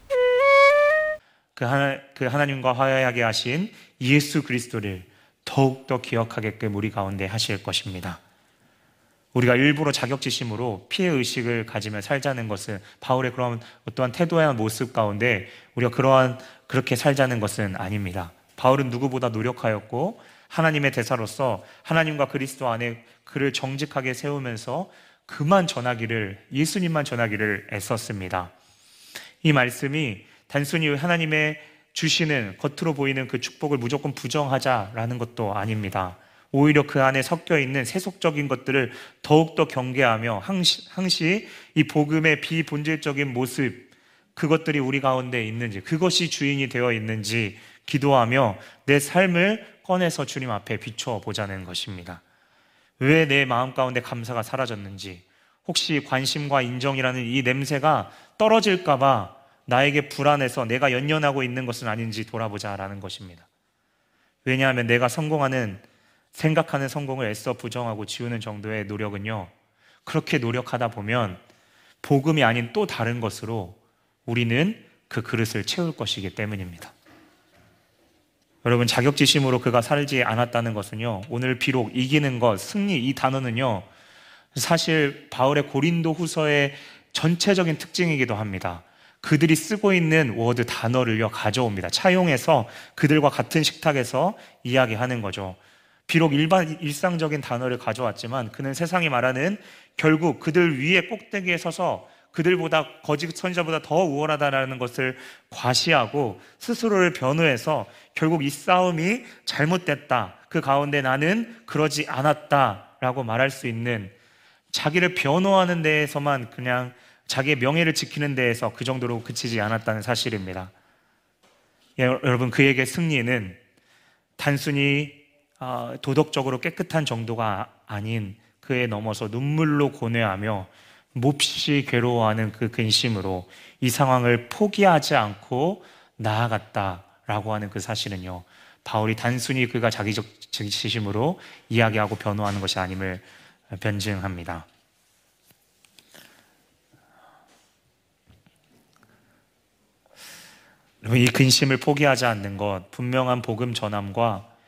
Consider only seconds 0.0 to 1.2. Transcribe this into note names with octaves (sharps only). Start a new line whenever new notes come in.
C#5
B4
C#5
D5
D#5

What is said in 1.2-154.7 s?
그, 하나, 그 하나님과 화해하게 하신 예수 그리스도를 더욱더 기억하게끔 우리 가운데 하실 것입니다. 우리가 일부러 자격지심으로 피해 의식을 가지며 살자는 것은 바울의 그런 어떠한 태도와 모습 가운데 우리가 그러한 그렇게 살자는 것은 아닙니다. 바울은 누구보다 노력하였고 하나님의 대사로서 하나님과 그리스도 안에 그를 정직하게 세우면서 그만 전하기를 예수님만 전하기를 애썼습니다. 이 말씀이 단순히 하나님의 주시는 겉으로 보이는 그 축복을 무조건 부정하자라는 것도 아닙니다. 오히려 그 안에 섞여 있는 세속적인 것들을 더욱더 경계하며 항시, 항시 이 복음의 비본질적인 모습, 그것들이 우리 가운데 있는지, 그것이 주인이 되어 있는지 기도하며 내 삶을 꺼내서 주님 앞에 비춰 보자는 것입니다. 왜 내 마음 가운데 감사가 사라졌는지, 혹시 관심과 인정이라는 이 냄새가 떨어질까봐 나에게 불안해서 내가 연연하고 있는 것은 아닌지 돌아보자라는 것입니다. 왜냐하면 내가 성공하는 생각하는 성공을 애써 부정하고 지우는 정도의 노력은요, 그렇게 노력하다 보면 복음이 아닌 또 다른 것으로 우리는 그 그릇을 채울 것이기 때문입니다. 여러분, 자격지심으로 그가 살지 않았다는 것은요, 오늘 비록 이기는 것, 승리, 이 단어는요, 사실 바울의 고린도 후서의 전체적인 특징이기도 합니다. 그들이 쓰고 있는 워드 단어를요, 가져옵니다. 차용해서 그들과 같은 식탁에서 이야기하는 거죠. 비록 일반 일상적인 단어를 가져왔지만 그는 세상이 말하는 결국 그들 위에 꼭대기에 서서 그들보다 거짓 선지자보다 더 우월하다라는 것을 과시하고 스스로를 변호해서 결국 이 싸움이 잘못됐다. 그 가운데 나는 그러지 않았다라고 말할 수 있는 자기를 변호하는 데에서만 그냥 자기의 명예를 지키는 데에서 그 정도로 그치지 않았다는 사실입니다. 예, 여러분 그에게 승리는 단순히 어, 도덕적으로 깨끗한 정도가 아닌 그에 넘어서 눈물로 고뇌하며 몹시 괴로워하는 그 근심으로 이 상황을 포기하지 않고 나아갔다라고 하는 그 사실은요. 바울이 단순히 그가 자기적 지심으로 이야기하고 변호하는 것이 아님을 변증합니다. 이 근심을 포기하지 않는 것, 분명한 복음 전함과